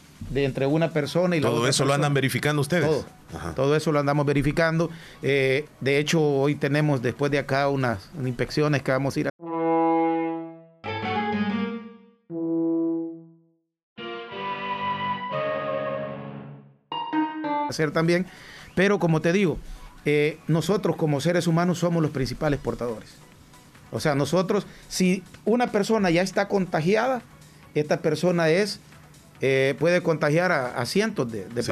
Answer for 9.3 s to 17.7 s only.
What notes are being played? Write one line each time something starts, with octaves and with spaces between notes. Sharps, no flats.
E3
E4 G4 A4
A3 F#4
G#4
G#3
A#3
E3
A#3 F4
G3 B3 B5
C#2 A3 C#5 D#5
A#5
D#4
D4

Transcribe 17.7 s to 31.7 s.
hacer también. Pero como te digo, eh, nosotros como seres humanos somos los principales portadores. O sea, nosotros, si una persona ya está contagiada, esta persona es eh, puede contagiar a, a cientos de, de Sí.